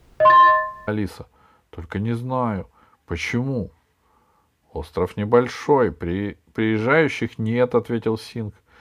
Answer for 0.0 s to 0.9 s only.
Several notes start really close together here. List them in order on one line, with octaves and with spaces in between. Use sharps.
D#5 C6 A6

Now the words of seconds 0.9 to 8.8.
Алиса. Только не знаю, почему. Остров небольшой, при... приезжающих нет, ответил Синг.